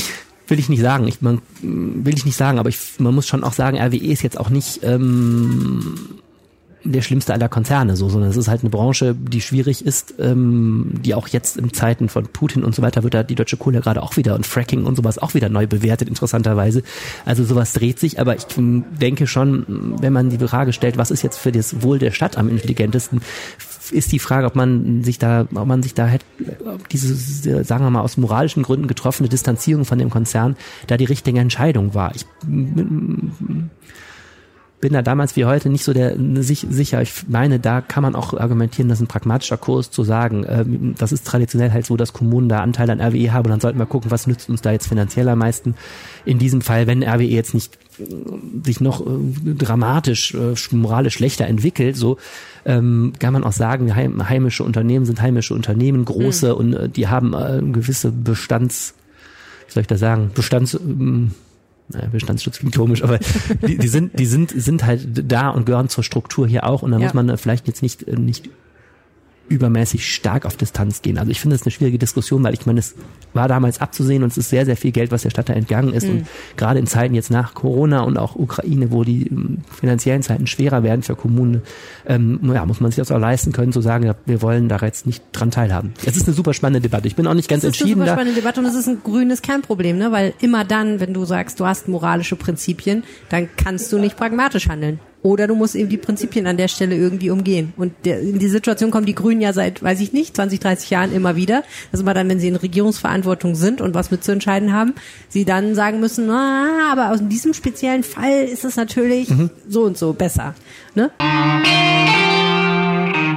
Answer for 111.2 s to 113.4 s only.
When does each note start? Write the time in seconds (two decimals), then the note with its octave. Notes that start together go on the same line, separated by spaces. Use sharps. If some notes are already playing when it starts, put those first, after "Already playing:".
Already playing: D3 D#4
111.64 D#3 F4
112.07 A4
112.14 F3 G4
113.14 D#3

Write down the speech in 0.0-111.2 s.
Will ich nicht sagen. Ich, man, will ich nicht sagen, aber ich, man muss schon auch sagen, RWE ist jetzt auch nicht ähm, der schlimmste aller Konzerne, so, sondern es ist halt eine Branche, die schwierig ist, ähm, die auch jetzt in Zeiten von Putin und so weiter wird da die deutsche Kohle gerade auch wieder und Fracking und sowas auch wieder neu bewertet, interessanterweise. Also sowas dreht sich, aber ich denke schon, wenn man die Frage stellt, was ist jetzt für das Wohl der Stadt am intelligentesten, ist die Frage, ob man sich da, ob man sich da hätte, diese, sagen wir mal, aus moralischen Gründen getroffene Distanzierung von dem Konzern da die richtige Entscheidung war. Ich bin da damals wie heute nicht so der sich, sicher. Ich meine, da kann man auch argumentieren, dass ein pragmatischer Kurs zu sagen, ähm, das ist traditionell halt so, dass Kommunen da Anteil an RWE haben und dann sollten wir gucken, was nützt uns da jetzt finanziell am meisten. In diesem Fall, wenn RWE jetzt nicht äh, sich noch äh, dramatisch, äh, moralisch schlechter entwickelt, so ähm, kann man auch sagen, heim, heimische Unternehmen sind heimische Unternehmen, große mhm. und äh, die haben äh, gewisse Bestands, wie soll ich da sagen, Bestands ähm, Bestandsschutz klingt komisch, aber die, die sind, die sind, sind halt da und gehören zur Struktur hier auch und da ja. muss man vielleicht jetzt nicht, nicht übermäßig stark auf Distanz gehen. Also ich finde es eine schwierige Diskussion, weil ich meine, es war damals abzusehen und es ist sehr, sehr viel Geld, was der Stadt da entgangen ist. Mhm. Und gerade in Zeiten jetzt nach Corona und auch Ukraine, wo die ähm, finanziellen Zeiten schwerer werden für Kommunen, ähm, ja, muss man sich das auch leisten können, zu sagen, wir wollen da jetzt nicht dran teilhaben. Es ist eine super spannende Debatte. Ich bin auch nicht ganz entschieden. Es ist eine super spannende Debatte und es ist ein grünes Kernproblem, ne? weil immer dann, wenn du sagst, du hast moralische Prinzipien, dann kannst du nicht pragmatisch handeln. Oder du musst eben die Prinzipien an der Stelle irgendwie umgehen. Und der, in die Situation kommen die Grünen ja seit, weiß ich nicht, 20, 30 Jahren immer wieder. Das ist immer dann, wenn sie in Regierungsverantwortung sind und was mit zu entscheiden haben, sie dann sagen müssen, ah, aber aus diesem speziellen Fall ist es natürlich mhm. so und so besser. Ne?